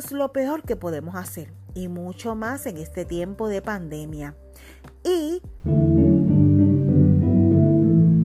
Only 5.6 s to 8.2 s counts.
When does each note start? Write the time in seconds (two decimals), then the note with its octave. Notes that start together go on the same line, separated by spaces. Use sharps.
5.64 E2 D3 A3 E4
5.95 D3 F#3 A3 C#4
6.27 G2 D3 G3 D4
6.57 C#3 G3 D4
6.88 F#2 D3 F#3 B3
7.19 G2 F#3 B3 E4
7.50 D3 A3 E4
7.81 A2 E3 A3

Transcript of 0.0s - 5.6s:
es lo peor que podemos hacer y mucho más en este tiempo de pandemia. Y